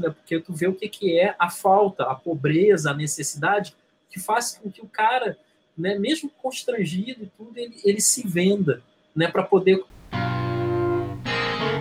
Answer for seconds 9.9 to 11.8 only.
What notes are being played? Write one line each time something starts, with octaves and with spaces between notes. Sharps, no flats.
G2 B2 F#3 F4
G#3 A#3 C4 G#4 E6
C#3 A3 A#3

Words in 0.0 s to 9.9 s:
né? Porque tu vê o que, que é a falta, a pobreza, a necessidade, que faz com que o cara, né, mesmo constrangido e tudo, ele, ele se venda, né? Para poder